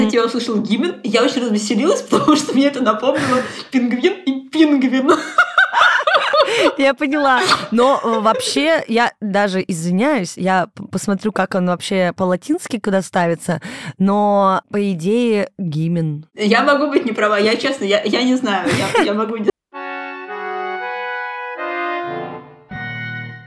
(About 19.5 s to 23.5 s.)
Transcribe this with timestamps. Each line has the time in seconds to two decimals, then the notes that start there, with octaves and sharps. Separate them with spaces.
19.74 C#4 F#4 A5
20.28 G3 F#4 G#4 F#5
20.81 B4 G#5
21.57 D4 F4 C5 D#5
22.04 F2 B2 D3
22.71 A#2 D#3 G3 F#5 C6 A#6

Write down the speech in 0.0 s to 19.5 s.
я тебя услышал гимен, и я очень развеселилась, потому что мне это напомнило пингвин и пингвин. Я поняла. Но э, вообще, я даже извиняюсь, я посмотрю, как он вообще по-латински куда ставится, но по идее гимен. Я могу быть не права, я честно, я, я не знаю, я, я могу не